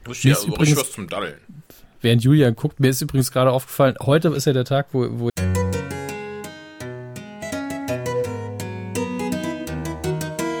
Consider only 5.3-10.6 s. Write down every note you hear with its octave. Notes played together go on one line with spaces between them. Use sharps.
F#2 C#5
B4
C#3 A#4
G#4
G#3
D#4
B2
G#3
E5
C#4 D#5
E5
B2 D#5
B4
G#2 A#4
F#3
B3 A#4
G#4
D#4
E4
D#2 D#4
E4
D#3 F#4
D#4
A#3 E4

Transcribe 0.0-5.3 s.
Richtig, Mir ist also übrigens- richtig was zum Daddeln. Während Julian guckt, mir ist übrigens gerade aufgefallen, heute ist ja der Tag, wo, wo